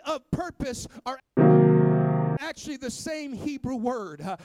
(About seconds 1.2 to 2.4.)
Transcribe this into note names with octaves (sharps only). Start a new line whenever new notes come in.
C3 D#3 F#3 A#3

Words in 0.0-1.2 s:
"of purpose" are